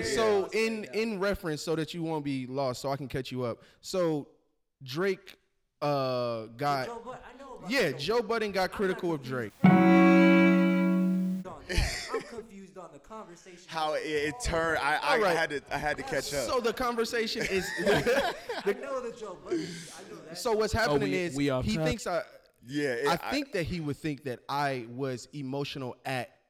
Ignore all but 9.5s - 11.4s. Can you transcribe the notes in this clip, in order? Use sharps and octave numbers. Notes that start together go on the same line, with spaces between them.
F#3 C#4 E4 F#5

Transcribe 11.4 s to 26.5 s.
Drake. On that. I'm confused on the conversation. how it, it turned, I, I, All right. had to I had to catch up. So the conversation is I know the Joe Budden. I know that. so what's oh, happening we- is we off he topic? thinks I yeah, it- I think that he would think that I was emotional at